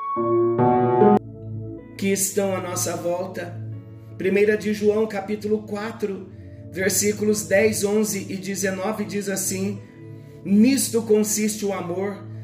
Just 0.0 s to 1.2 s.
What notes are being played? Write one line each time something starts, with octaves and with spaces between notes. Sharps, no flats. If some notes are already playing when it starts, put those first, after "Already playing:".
Already playing: C#6
A#2
B2
G#3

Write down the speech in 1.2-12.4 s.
que estão à nossa volta. 1 de João, capítulo 4, versículos 10, 11 e 19 diz assim: Nisto consiste o amor,